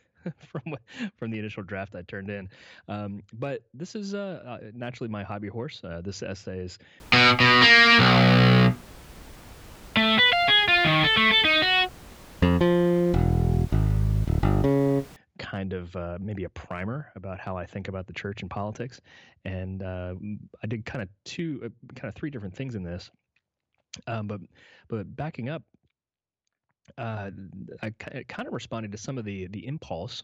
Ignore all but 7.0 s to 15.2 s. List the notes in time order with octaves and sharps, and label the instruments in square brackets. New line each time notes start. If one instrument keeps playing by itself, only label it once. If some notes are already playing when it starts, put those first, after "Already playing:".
[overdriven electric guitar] B2
B2
A#3
B1
A3
B4
F5
G#4
F4
D#3
A4
A3
A4
D#4
F#4
[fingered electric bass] F2
F3
E1
G#1
D1
G1
C#3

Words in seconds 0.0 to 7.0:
from from the initial draft I turned in. Um, but this is uh, uh, naturally my hobby horse. Uh, this essay is